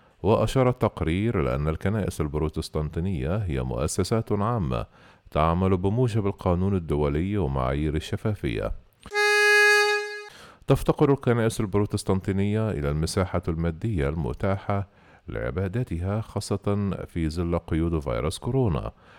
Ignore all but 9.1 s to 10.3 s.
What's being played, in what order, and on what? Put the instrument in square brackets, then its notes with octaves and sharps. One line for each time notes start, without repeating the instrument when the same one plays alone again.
[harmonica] G#4